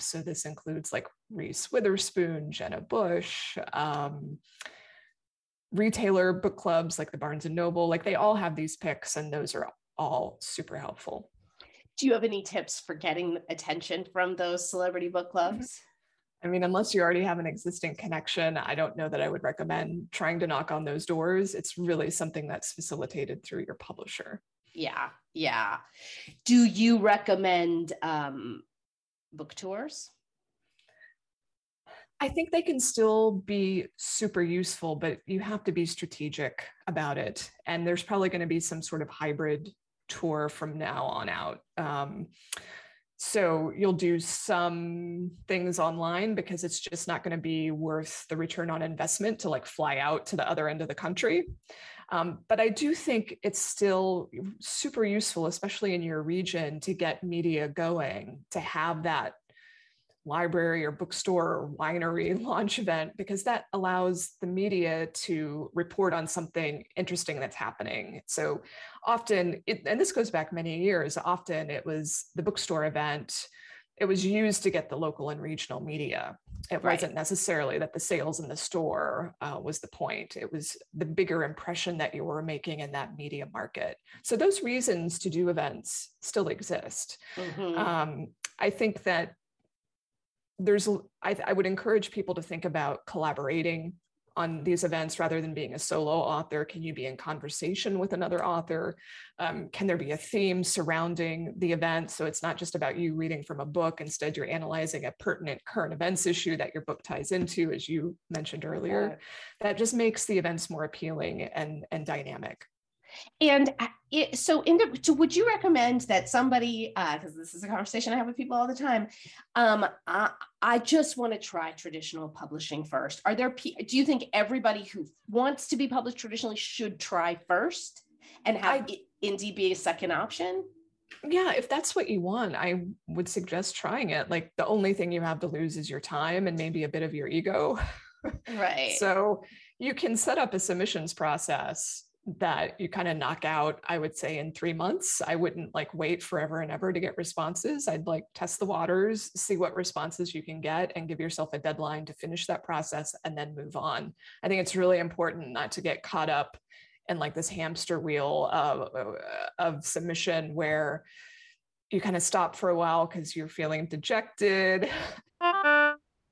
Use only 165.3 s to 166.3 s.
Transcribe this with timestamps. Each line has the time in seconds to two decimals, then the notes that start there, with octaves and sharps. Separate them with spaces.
165.42 F4
165.53 G4
165.64 D4